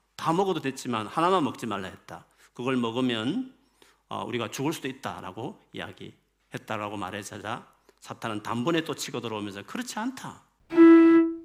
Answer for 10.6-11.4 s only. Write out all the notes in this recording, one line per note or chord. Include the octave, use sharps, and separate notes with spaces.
E4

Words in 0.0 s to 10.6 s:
다 먹어도 됐지만 하나만 먹지 말라 했다. 그걸 먹으면 어, 우리가 죽을 수도 있다라고 이야기했다라고 말해자자 사탄은 단번에 또 치고 들어오면서 그렇지 않다.